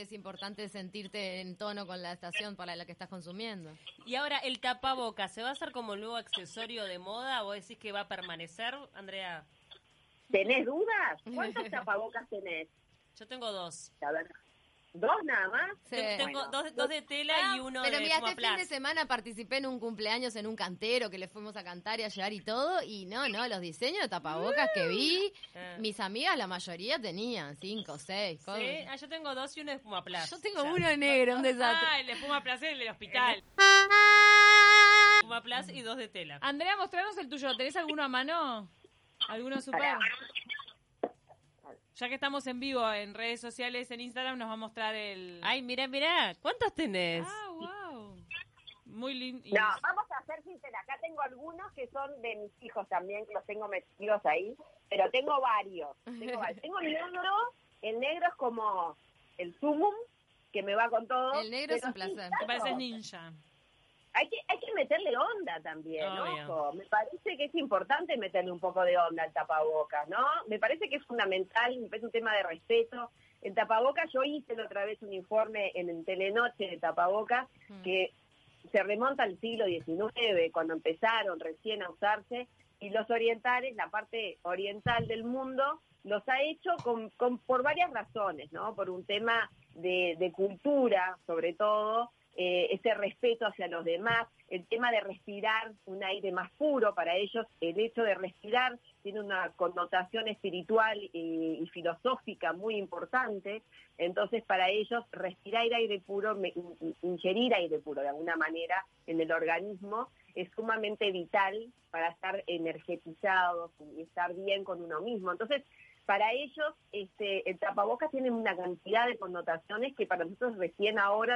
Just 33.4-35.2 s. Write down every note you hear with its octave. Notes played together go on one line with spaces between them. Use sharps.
G4
G#4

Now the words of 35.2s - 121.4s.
Puma Plus y dos de tela. Andrea, mostranos el tuyo. ¿Tenés alguno a mano? ¿Alguno super? Ya que estamos en vivo en redes sociales, en Instagram, nos va a mostrar el... Ay, mira, mira, ¿cuántos tenés? Ah, wow. Muy lindo. No, vamos a ser sinceras. Acá tengo algunos que son de mis hijos también, que los tengo metidos ahí, pero tengo varios. Tengo, varios. tengo el negro, el negro es como el sumum, que me va con todo. El negro es un placer. Te pareces ninja. Hay que, hay que meterle onda también, Obvio. ojo. Me parece que es importante meterle un poco de onda al tapabocas, ¿no? Me parece que es fundamental, me parece un tema de respeto. el tapabocas, yo hice la otra vez un informe en, el Telenoche de tapabocas Mm. que se remonta al siglo XIX, cuando empezaron recién a usarse, y los orientales, la parte oriental del mundo, los ha hecho con, con- por varias razones, ¿no? Por un tema de, de cultura, sobre todo, eh, ese respeto hacia los demás, el tema de respirar un aire más puro para ellos, el hecho de respirar tiene una connotación espiritual y, y filosófica muy importante, entonces para ellos respirar aire puro, me- in- in- ingerir aire puro de alguna manera en el organismo es sumamente vital para estar energetizados y estar bien con uno mismo. Entonces, para ellos, este, el tapabocas tiene una cantidad de connotaciones que para nosotros recién ahora